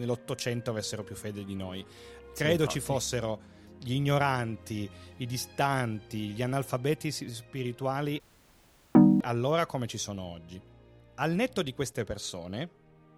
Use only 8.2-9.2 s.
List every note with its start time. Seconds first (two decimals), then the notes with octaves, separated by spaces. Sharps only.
8.95 D#3 G3 B3 D#4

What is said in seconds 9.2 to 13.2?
allora come ci sono oggi. Al netto di queste persone,